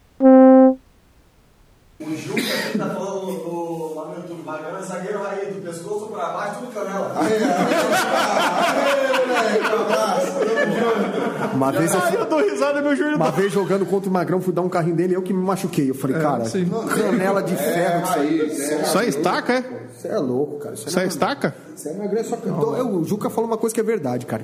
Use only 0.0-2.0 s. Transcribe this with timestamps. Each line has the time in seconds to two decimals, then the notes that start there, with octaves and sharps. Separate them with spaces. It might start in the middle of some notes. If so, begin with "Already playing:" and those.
0.22 C4